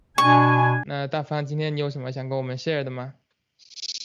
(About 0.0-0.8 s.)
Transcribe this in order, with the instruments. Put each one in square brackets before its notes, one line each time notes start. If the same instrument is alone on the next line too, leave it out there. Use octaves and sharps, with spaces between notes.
[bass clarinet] B2 [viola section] D4 G#5 [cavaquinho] C#6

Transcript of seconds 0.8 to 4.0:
那大方今天你有什么想跟我们 share 的吗？